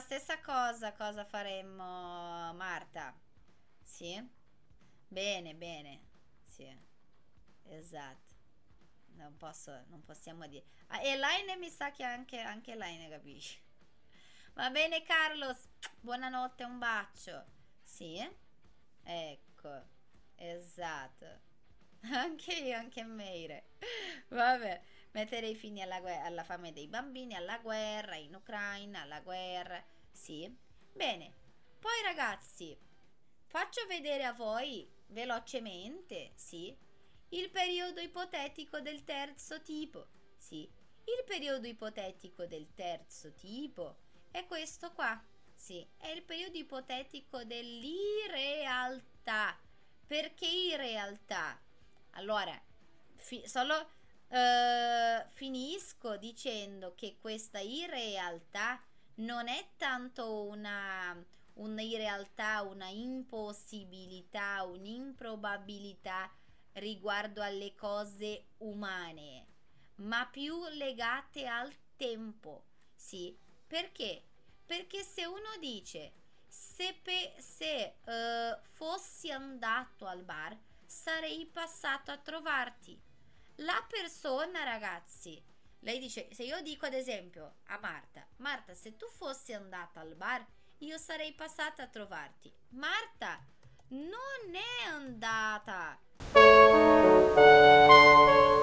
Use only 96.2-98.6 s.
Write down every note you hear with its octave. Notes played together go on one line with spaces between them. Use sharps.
A3 C#5
D#4
F#3
D3 F#5
C6
C#5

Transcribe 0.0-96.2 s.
stessa cosa, cosa faremmo Marta, sì, bene, bene, sì, esatto non posso, non possiamo dire. Ah, Elaine mi sa che anche, anche Elaine capisce. Va bene Carlos, buonanotte, un bacio. Sì? Ecco, esatto. Anche io, anche Meire. Vabbè, metterei fine alla, alla fame dei bambini, alla guerra in Ucraina, alla guerra. Sì? Bene. Poi ragazzi, faccio vedere a voi velocemente, sì? Il periodo ipotetico del terzo tipo. Sì, il periodo ipotetico del terzo tipo è questo qua. Sì, è il periodo ipotetico dell'irrealtà. Perché irrealtà? Allora, fi- solo uh, finisco dicendo che questa irrealtà non è tanto una un'irrealtà, una impossibilità, un'improbabilità riguardo alle cose umane, ma più legate al tempo. Sì, perché? Perché se uno dice se, pe- se uh, fossi andato al bar, sarei passato a trovarti. La persona, ragazzi, lei dice, se io dico ad esempio a Marta, Marta, se tu fossi andata al bar, io sarei passata a trovarti. Marta non è andata,